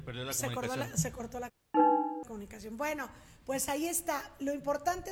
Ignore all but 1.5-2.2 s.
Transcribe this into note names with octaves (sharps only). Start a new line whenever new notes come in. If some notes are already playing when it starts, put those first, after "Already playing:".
D4 D#4 B4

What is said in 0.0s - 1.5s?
perdió la se comunicación. Cortó la, se cortó la